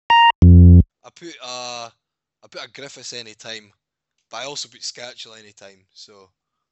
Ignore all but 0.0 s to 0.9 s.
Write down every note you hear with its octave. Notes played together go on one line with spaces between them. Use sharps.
A#5
F2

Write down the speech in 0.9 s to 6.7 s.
I put uh I put a Griffiths any time, but I also put Skácel any time. So